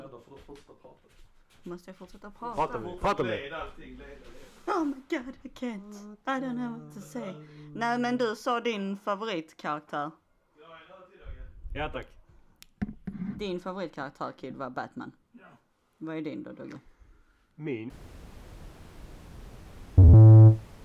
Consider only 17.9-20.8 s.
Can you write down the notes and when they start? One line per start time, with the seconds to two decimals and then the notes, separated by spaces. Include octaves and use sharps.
19.98 F#2
20.03 E2
20.08 F2
20.13 A2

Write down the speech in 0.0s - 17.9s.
Ja, du? då får du fortsätta prata. Måste jag fortsätta Prata prata? med Prata med. Oh my god, I can't. I don't know what to say. Nej men du sa din favoritkaraktär. Ja tack. Din favoritkaraktär Kid var Batman. Vad är din då Dogge? Min